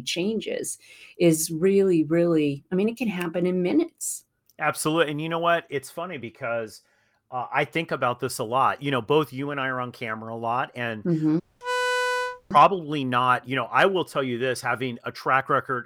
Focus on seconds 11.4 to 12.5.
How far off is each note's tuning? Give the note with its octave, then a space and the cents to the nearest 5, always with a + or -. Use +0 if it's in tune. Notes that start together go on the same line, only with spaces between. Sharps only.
B4 +15